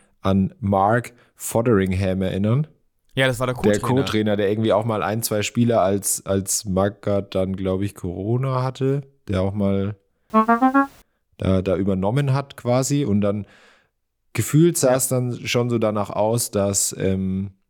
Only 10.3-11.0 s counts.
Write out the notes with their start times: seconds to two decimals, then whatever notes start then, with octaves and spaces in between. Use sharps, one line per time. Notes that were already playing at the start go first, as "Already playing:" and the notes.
10.35 A3
10.48 A#3
10.62 C4
10.74 C#4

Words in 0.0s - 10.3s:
an Mark Fotheringham erinnern? Ja, das war der Der Co-Trainer. Co-Trainer, der irgendwie auch mal ein, zwei Spiele als, als Magath dann, glaube ich, Corona hatte, der auch mal